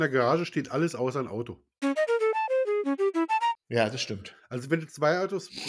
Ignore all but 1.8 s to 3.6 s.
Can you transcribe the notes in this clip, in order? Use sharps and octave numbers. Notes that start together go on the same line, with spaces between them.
C#4
D#5
A#4
A4
A5
C5
G#4
C#4
G4
E4
A5
A#5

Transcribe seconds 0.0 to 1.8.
In der Garage steht alles außer ein Auto.